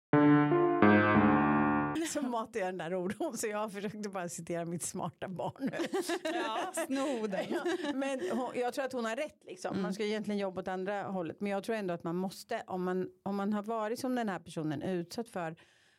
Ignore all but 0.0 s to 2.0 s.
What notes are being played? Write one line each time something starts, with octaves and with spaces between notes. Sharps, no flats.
D3
F4
G#2
D2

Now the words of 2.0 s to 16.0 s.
så matar jag den där oron så jag försökte bara citera mitt smarta barn. Ja. Sno den. Ja, men hon, jag tror att hon har rätt liksom. Man ska egentligen jobba åt andra hållet men jag tror ändå att man måste om man, om man har varit som den här personen utsatt för